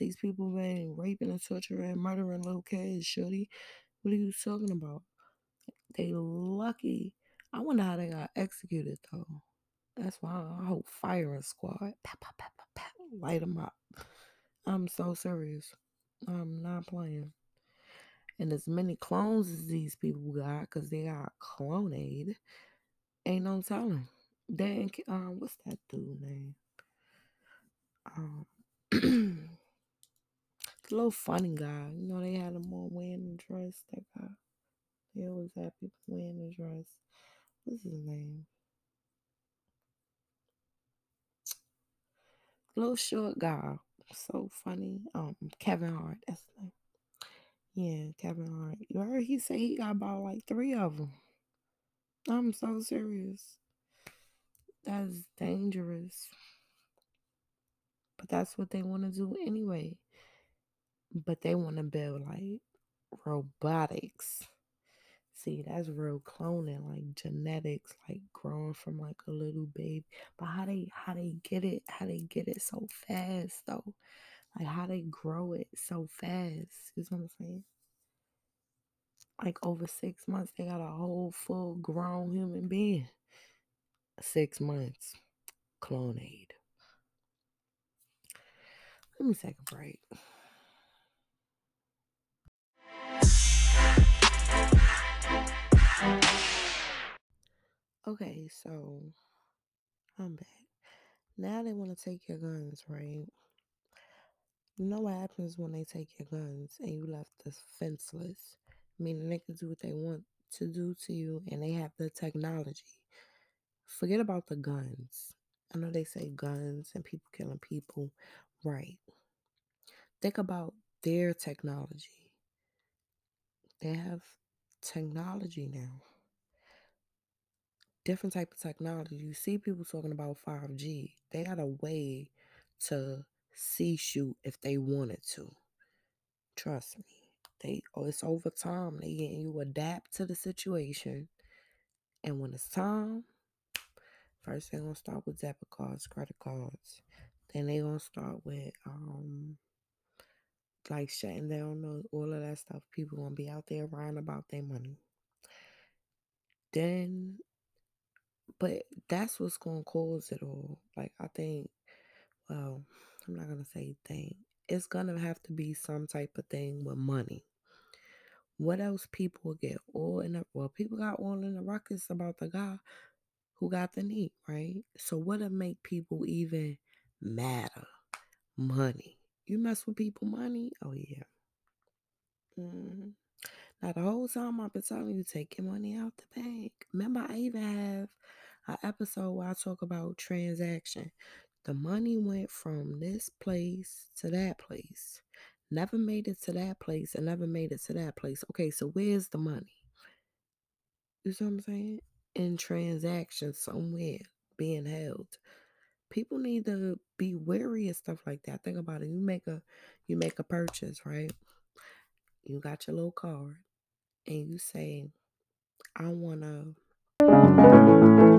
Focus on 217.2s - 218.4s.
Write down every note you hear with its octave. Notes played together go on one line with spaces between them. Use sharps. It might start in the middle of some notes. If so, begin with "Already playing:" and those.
Already playing: D4
C#3 G#3
F#2
C#3 G#3
B3
A2 C#4
E3 A3
A2
E3 A3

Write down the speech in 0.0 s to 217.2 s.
These people been raping and torturing and murdering little kids, shorty. What are you talking about? They lucky. I wonder how they got executed though. That's why I hope firing squad. Pow, pow, pow, light them up. I'm so serious. I'm not playing. And as many clones as these people got, because they got cloned, ain't no telling. They um, what's that dude name? Um, the little funny guy. You know, they had him on wearing the dress. That guy. They always have people wearing the dress. What's his name? little short guy. So funny. Um, Kevin Hart. That's the name. Yeah, Kevin Hart. You heard he say he got about like three of them. I'm so serious. That's dangerous. But that's what they want to do anyway. But they want to build like robotics. See, that's real cloning, like genetics, like growing from like a little baby. But how they how they get it, how they get it so fast though. Like how they grow it so fast. You know what I'm saying? Like over six months, they got a whole full grown human being. Six months. Clonaid. Let me take a break. Okay, so I'm back. Now they want to take your guns, right? You know what happens when they take your guns and you left defenseless? Meaning they can do what they want to do to you and they have the technology. Forget about the guns. I know they say guns and people killing people. Right. Think about their technology. They have technology now. Different type of technology. You see people talking about 5G. They got a way to see shoot if they wanted to. Trust me. They oh, it's over time. They getting you adapt to the situation. And when it's time, first they're gonna start with debit cards, credit cards. Then they gonna start with um like shutting down the, all of that stuff. People gonna be out there lying about their money. Then, but that's what's gonna cause it all. Like I think, well, I'm not gonna say thing. It's gonna have to be some type of thing with money. What else people get all in the well, people got all in the ruckus about the guy who got the knee, right? So what'll make people even matter? Money. You mess with people money? Oh yeah. hmm Now the whole time I've been telling you, take your money out the bank. Remember, I even have an episode where I talk about transaction. The money went from this place to that place. Never made it to that place and never made it to that place. Okay, so where's the money? You see what I'm saying? In transactions somewhere being held. People need to be wary of stuff like that. Think about it. You make a you make a purchase, right? You got your little card and you say, I want a